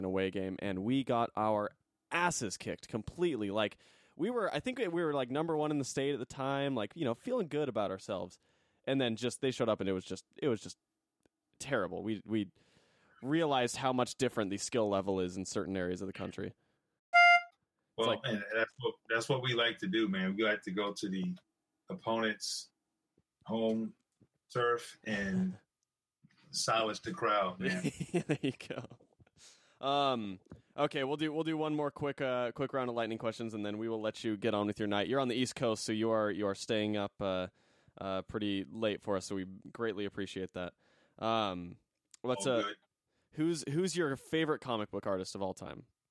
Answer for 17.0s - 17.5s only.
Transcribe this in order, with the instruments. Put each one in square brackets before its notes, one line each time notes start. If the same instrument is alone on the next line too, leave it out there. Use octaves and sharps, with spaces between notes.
[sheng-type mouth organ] F5